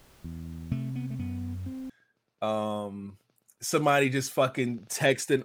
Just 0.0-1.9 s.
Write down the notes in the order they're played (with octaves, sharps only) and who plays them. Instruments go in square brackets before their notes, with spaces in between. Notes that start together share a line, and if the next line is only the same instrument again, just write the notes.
[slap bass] E2
C3 A3
B3
A3
F#2 B3
C4